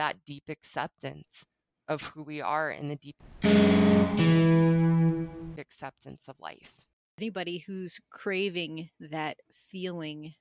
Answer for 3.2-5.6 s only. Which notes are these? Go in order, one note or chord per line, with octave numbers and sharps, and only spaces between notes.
F#2 G#3
E3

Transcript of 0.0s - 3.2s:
that deep acceptance of who we are and the deep